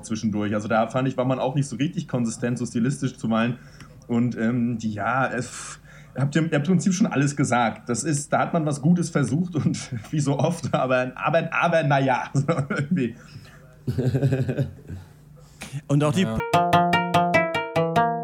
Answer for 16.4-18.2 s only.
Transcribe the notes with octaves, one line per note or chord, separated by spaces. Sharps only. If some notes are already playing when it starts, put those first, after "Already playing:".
Already playing: A#4
F3
F3
A#4
F3
E4
A#4
E3
A#3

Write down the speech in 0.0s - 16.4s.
zwischendurch. Also da fand ich, war man auch nicht so richtig konsistent, so stilistisch zu malen. Und ähm, die, ja, es, habt ihr, im Prinzip schon alles gesagt. Das ist, da hat man was Gutes versucht und wie so oft, aber, aber, aber naja, so irgendwie. Und auch die Ja.